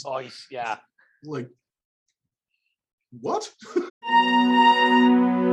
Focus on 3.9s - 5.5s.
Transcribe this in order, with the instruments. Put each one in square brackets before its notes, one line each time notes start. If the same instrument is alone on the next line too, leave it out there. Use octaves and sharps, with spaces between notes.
[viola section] F#3 B3 A#5
A#5